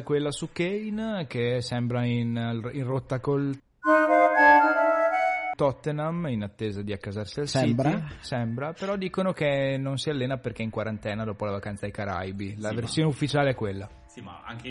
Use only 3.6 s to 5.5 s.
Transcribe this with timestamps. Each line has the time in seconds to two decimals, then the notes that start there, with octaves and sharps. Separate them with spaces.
3.85 D#4 C6 F#6
4.07 D#4 C5 F5
4.35 D4 F#5 A5 G#6
4.59 D#4 F6
4.74 E5
5.10 F#5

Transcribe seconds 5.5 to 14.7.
Tottenham in attesa di accasarsi al Sembra? City. Sembra, però dicono che non si allena perché è in quarantena dopo la vacanza ai Caraibi. La Sì, versione ufficiale è quella. Sì, ma anche